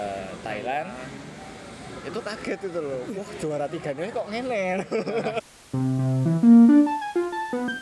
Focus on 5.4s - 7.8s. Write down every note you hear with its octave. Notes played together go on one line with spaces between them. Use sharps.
C3
C3
E3
A#3
D4
A5
G#5
F4
A5
B3
G6